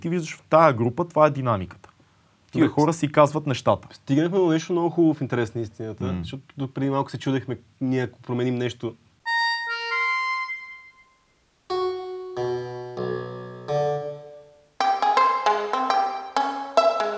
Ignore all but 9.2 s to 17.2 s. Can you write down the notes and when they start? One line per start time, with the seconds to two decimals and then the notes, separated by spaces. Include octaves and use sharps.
9.26 A#5
9.69 A#4
9.92 C6
11.70 F#4
12.37 B2
12.97 B1
13.69 D3
14.80 G4
15.02 G#4
15.17 C5
15.46 G#3
15.73 C4
15.90 G4
16.36 C#4
16.77 E5
17.00 G#3